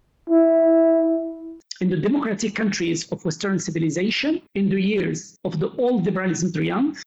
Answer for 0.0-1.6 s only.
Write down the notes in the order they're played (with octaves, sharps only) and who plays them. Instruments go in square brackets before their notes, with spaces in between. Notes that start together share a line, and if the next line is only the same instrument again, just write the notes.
[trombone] E4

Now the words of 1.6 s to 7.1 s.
in the democratic countries of Western civilization in the years of the old liberalism triumph